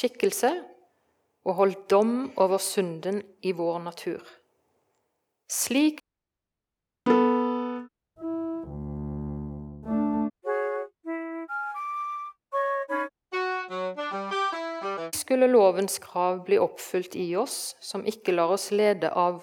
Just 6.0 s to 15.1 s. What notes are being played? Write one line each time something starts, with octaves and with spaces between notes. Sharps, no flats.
B3 A4
E4
D2
A3 D4
F#4 G#4 C#5
E4
G#5 F6
D6
C#5 D#5 C#6
C#4 D#4 C#5 B5
F#4
F#3
D4
G3
G4
E4
G3
E3